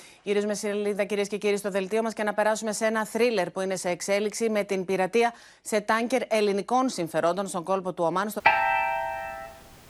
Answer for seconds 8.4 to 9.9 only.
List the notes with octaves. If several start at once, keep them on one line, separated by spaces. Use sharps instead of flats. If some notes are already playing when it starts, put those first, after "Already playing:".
E5 G5 A5 A#5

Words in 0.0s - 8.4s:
Γυρίζουμε σελίδα, κυρίες και κύριοι, στο δελτίο μας και να περάσουμε σε ένα θρίλερ που είναι σε εξέλιξη με την πειρατεία σε τάνκερ ελληνικών συμφερόντων στον κόλπο του Ομάν, στο